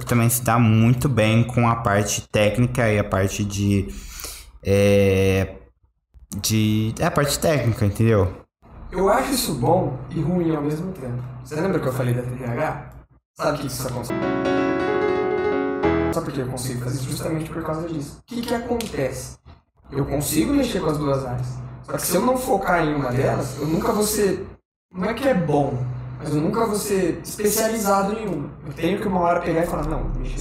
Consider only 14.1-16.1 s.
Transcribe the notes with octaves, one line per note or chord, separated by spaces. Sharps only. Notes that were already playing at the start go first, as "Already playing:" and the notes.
Already playing: C#2 B2 F#3 E4
C#4 F#4
C#4 F#4
E4
E4
F#4
G#4
F#4
G#4
F#4
G#4
F#4
G#4
F#4
G#4
C#4 F#4
E1 E2 E3 E4 G#4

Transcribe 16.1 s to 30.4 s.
Sabe por que eu consigo fazer isso? Justamente por causa disso. O que, que acontece? Eu consigo mexer com as duas áreas. Só que se eu não focar em uma delas, eu nunca vou ser. Não é que é bom, mas eu nunca vou ser especializado em uma. Eu tenho que uma hora pegar e falar: não, vou mexer